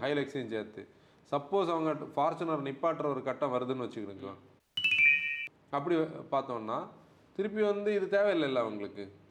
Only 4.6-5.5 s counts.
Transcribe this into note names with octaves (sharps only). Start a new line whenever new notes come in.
F#7
E7
D#7
D7
A#6